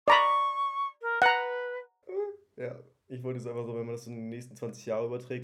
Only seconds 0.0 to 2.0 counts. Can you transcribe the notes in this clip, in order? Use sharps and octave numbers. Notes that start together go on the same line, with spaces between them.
D5 A#5 B5 C#6
A#4
B4 F#5 A#5